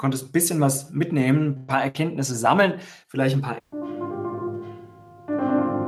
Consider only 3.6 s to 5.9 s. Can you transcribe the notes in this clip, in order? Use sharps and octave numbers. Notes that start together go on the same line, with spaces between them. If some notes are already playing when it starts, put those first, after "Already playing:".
D4
F4
D4
F4
G4
F4
F4
D4
C4
D4
F4
D4